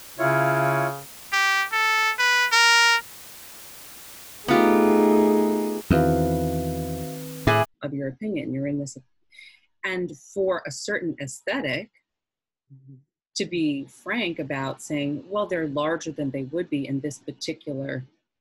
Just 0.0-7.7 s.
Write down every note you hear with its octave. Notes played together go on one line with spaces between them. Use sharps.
C#3 E4 F4 C#5
G4
A4
B4
A#4
A3 B3 D#4 F4 G4 G#4
E2 D#3 C4 F#4 B4 E5 F5
A2 E4 G#4 D6 F#6 F#7